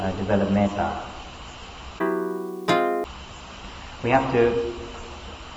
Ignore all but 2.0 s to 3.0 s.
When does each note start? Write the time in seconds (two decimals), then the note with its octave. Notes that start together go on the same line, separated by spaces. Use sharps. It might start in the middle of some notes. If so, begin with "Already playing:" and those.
Already playing: F#3 B3 E4 G4
2.68 G#3 C4 F4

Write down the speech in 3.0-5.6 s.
We have to